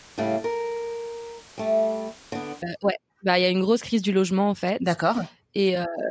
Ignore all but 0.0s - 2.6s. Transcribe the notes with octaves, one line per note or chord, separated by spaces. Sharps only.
A2 C#3 G3 A3 F5
A#4
G3 A3
D3 B3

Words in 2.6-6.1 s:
ouais, bah il y a une grosse crise du logement en fait. D'accord. et euh,